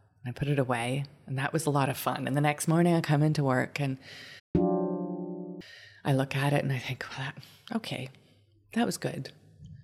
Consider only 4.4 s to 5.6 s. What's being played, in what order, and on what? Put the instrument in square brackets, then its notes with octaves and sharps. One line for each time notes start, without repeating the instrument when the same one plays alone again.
[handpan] F3 F#3 D4 E4 F4 G4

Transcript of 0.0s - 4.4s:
I put it away, and that was a lot of fun. And the next morning I come into work and